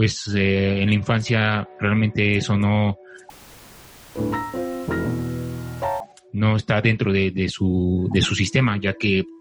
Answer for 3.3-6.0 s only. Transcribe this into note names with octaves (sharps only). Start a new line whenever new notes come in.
G1 D2 A2 B4
A#5 E6 A#6
C4 F4 C5
F1 E3 F#4 B4 F6 A#6
E2 B2
C#5 E5 F5 G5 A5 A#5